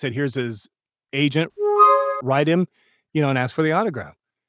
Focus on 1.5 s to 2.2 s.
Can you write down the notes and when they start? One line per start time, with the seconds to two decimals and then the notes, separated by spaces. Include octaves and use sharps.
1.58 G#4
1.77 C6 D#6
1.85 C#5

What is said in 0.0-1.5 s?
said, "Here's his agent.